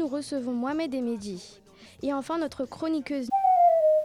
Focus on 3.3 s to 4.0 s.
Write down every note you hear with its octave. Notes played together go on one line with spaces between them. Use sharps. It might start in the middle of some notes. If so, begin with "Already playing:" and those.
G5
F#5
F5
E5
D#5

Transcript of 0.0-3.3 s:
nous recevons Mohamed et Mehdi. Et enfin notre chroniqueuse